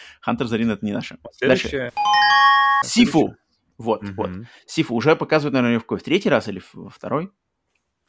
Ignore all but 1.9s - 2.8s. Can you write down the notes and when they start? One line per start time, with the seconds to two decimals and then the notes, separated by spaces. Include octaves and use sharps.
1.97 G#5
2.05 C6
2.14 A#6
2.22 G#6
2.30 C#6